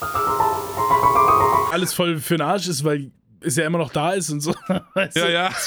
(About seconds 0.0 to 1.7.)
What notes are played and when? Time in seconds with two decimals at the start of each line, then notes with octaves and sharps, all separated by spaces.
0.02 D#6 F6
0.14 D6 E6
0.27 A#5 C6
0.40 A5 B5
0.77 A#5 C6
0.90 B5 C#6
1.03 B5 C#6
1.15 C6 D6
1.28 C#6 D#6
1.40 A#5 C6
1.53 B5 C#6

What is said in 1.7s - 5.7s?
alles voll für den Arsch ist, weil es ja immer noch da ist und so. Weißt ja, ja. ist